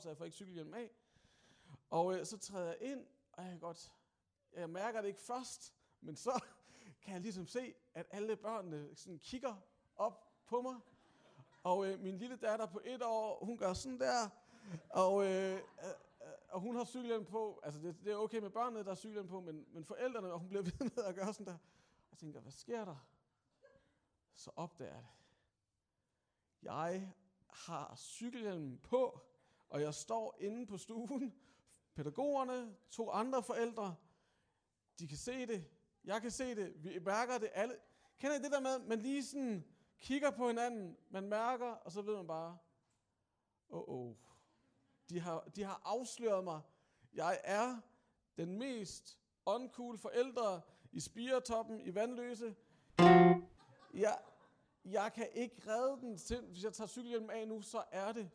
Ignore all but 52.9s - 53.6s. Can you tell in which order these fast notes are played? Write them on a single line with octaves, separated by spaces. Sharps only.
F3 F4 F#4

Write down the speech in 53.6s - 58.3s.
Jeg, jeg kan ikke redde den til, hvis jeg tager cykelhjelmen af nu, så er det